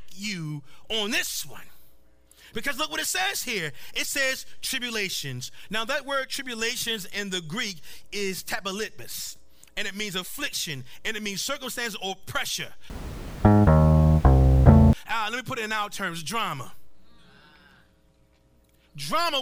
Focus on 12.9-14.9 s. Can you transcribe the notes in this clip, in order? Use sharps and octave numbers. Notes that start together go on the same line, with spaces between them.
G#2
D#2
C2
A#1 E2 C#3 A3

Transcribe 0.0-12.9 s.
you on this one. Because look what it says here. It says tribulations. Now, that word tribulations in the Greek is tabalitmus, and it means affliction, and it means circumstance or pressure.